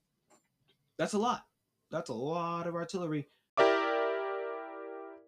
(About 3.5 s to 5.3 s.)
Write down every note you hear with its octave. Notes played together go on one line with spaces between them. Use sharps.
E4 G4 A#4 D5 E5 D6